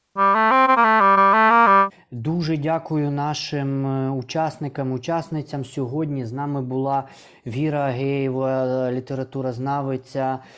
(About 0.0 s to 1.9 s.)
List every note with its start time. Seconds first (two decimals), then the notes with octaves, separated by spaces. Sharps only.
0.18 G3
0.35 A3
0.51 C4
0.67 C4
0.77 A#3
0.84 A3
1.01 G3
1.17 G3
1.33 A3
1.50 A#3
1.67 G3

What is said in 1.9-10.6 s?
Дуже дякую нашим е, учасникам, учасницям. Сьогодні з нами була Віра Геєва, літературознавиця,